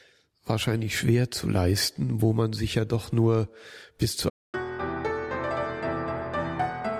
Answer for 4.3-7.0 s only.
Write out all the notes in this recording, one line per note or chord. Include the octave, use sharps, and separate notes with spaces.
E1 F#4
E2 C3 E3 G4
E1 A4
E2 C3 E3 C5
D5
E5
E1 D5
E2 C3 E3 E5
E1 E5
E2 C3 E3 D5
E1 F#5
A3 E5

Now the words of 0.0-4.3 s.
wahrscheinlich schwer zu leisten, wo man sich ja doch nur bis zu